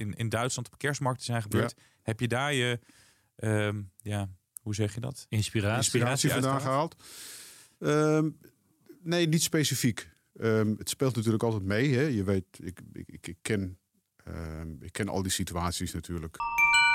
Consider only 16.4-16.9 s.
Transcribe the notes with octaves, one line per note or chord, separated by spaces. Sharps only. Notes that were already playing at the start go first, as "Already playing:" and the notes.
Already playing: A#5 D6
D7
F#6 F#7